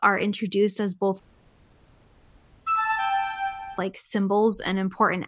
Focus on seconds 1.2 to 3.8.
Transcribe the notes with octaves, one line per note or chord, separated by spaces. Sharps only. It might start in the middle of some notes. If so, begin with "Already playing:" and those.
E6
A5
A5
G5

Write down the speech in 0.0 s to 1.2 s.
are introduced as both